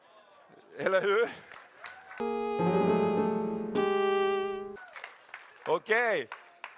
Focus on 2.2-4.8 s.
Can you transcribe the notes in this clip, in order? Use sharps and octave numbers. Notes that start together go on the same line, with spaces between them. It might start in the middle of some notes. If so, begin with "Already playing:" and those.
Already playing: A#3 G#4
F3
F#3
G3
G#3
A3
A3
G#3 G4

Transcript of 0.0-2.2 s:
Eller hur?